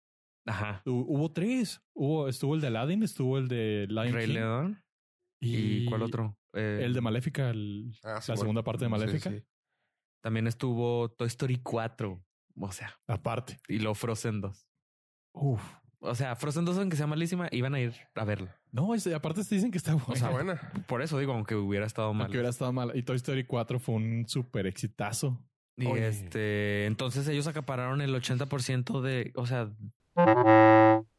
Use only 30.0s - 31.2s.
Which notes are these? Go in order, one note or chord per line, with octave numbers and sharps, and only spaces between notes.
F3
A2
B2
A2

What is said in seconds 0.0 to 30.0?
Ajá. hu- Hubo tres. Hubo, estuvo el de Aladdin, estuvo el de Lion Rey King León. ¿Y, cuál otro? Eh, El de Maléfica, el- Ah, la bueno. segunda parte de Sí, Maléfica. sí. También estuvo Toy Story 4. O sea, Aparte. y lo Frozen 2. Uf. O sea, Frozen 2, aunque sea malísima, iban a ir a verla. No, es- aparte te dicen que está buena. Está buena. Por eso digo, aunque hubiera estado mal. Aunque hubiera estado mal. Y Toy Story 4 fue un súper exitazo. Y Oye. este, entonces ellos acapararon el 80% de, o sea,